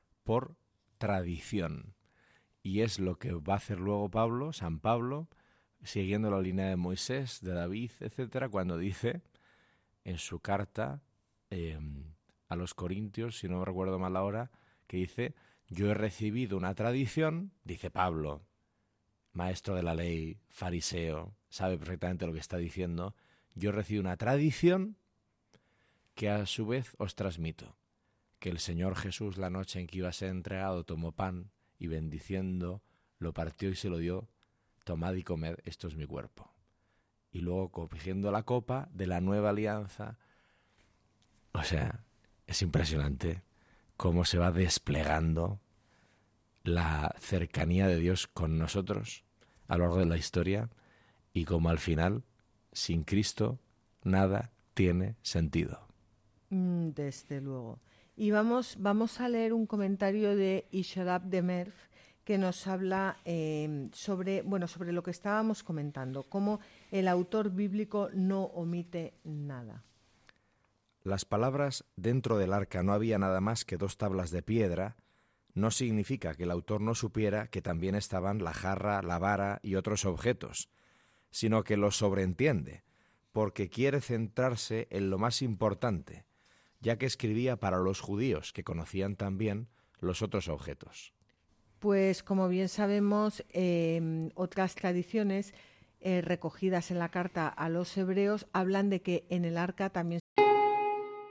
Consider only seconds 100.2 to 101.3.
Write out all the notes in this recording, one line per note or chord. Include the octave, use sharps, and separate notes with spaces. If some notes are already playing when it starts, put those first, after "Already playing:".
G#4